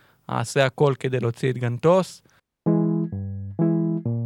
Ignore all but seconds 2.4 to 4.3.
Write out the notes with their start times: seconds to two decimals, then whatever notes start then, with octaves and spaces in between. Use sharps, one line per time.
2.66 E3 G#3 E4
3.12 G2
3.59 E3 G#3 E4
4.06 A#2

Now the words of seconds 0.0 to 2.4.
אעשה הכל כדי להוציא את גנטוס.